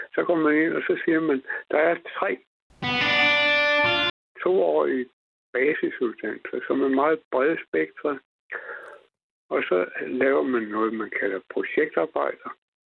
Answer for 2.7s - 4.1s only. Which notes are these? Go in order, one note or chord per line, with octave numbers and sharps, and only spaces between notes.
B3
D4
F4